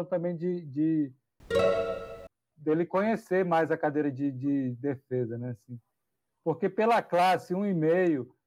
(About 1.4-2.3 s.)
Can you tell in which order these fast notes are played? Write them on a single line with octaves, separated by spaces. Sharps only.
A#4 C#5 E5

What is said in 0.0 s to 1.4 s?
também de, de